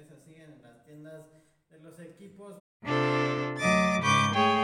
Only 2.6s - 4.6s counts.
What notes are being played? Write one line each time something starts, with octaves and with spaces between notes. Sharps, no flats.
C3 D4 F4 A4 C5
D2 F#3 D#5 D6 A6
G#2 C#3 B4 C#6 D6 G6
A3 G#4 C#5 G5